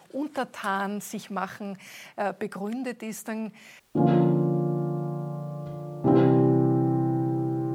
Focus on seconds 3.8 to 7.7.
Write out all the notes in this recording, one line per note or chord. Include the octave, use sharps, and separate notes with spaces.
D3 F3 A#3 C#4 F4
C3 E3 G3 C4